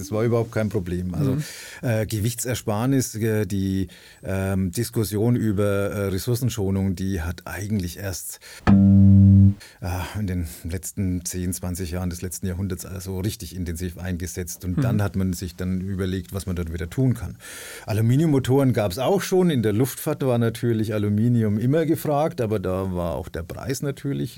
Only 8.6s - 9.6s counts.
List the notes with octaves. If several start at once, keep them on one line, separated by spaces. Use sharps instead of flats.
G2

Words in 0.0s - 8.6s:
Das war überhaupt kein Problem. Also mhm. äh, Gewichtsersparnis, äh, die ähm, Diskussion über äh, Ressourcenschonung, die hat eigentlich erst